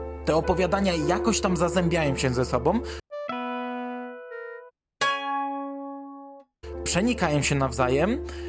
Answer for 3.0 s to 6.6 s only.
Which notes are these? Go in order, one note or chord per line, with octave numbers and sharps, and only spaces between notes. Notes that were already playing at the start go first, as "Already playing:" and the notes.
D5
B3 B4 E5
A#4
C#4 G#5